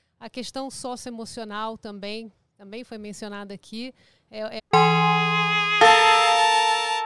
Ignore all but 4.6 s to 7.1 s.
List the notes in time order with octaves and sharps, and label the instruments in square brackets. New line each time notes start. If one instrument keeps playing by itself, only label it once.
[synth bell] E3 G#5 C6 [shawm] G#4
[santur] A4 [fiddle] A#4 A5 [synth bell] F5